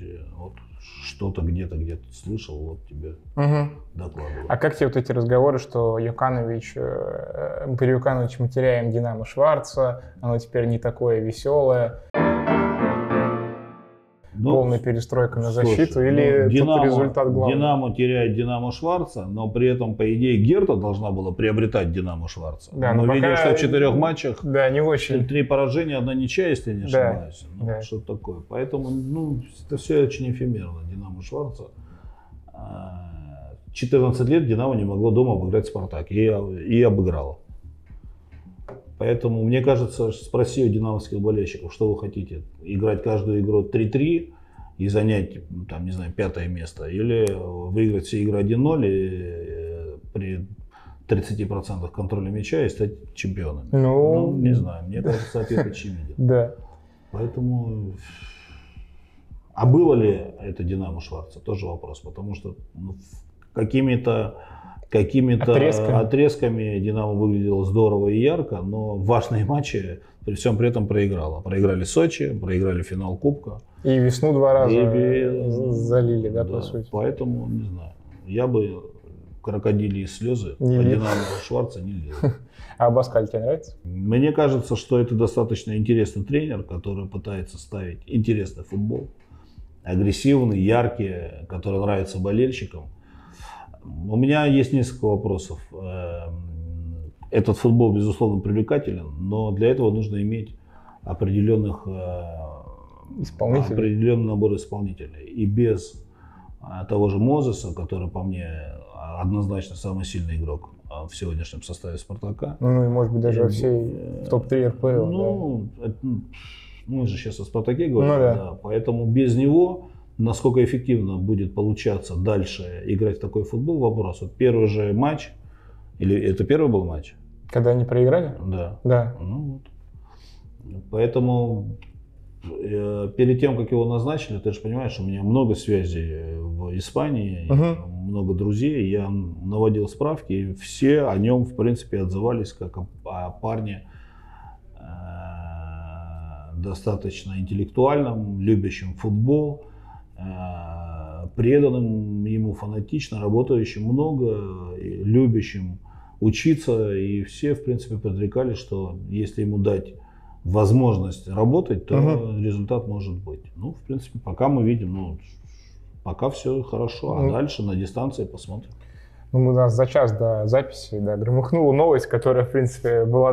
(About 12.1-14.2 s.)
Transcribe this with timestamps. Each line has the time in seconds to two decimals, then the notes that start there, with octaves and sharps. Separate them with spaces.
12.14 E2 E3 G3 A#3 D5
12.47 E2 E3 G3 A#3 E5
12.79 A#2 F3 A3
13.10 A#2 F3 A3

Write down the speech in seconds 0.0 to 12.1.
э, Вот что-то где-то где-то слышал, вот тебе Мгм. докладываю. А как тебе вот эти разговоры, что Юканович, э, при Юкановиче мы теряем Динамо Шварца, оно теперь не такое веселое,